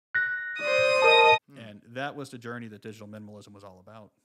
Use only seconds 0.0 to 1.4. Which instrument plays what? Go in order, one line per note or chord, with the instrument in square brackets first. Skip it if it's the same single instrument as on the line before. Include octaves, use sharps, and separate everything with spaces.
[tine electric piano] F#6 A#6
[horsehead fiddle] C5 D5 [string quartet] D#6
[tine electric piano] A#4 A5 [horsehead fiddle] D#5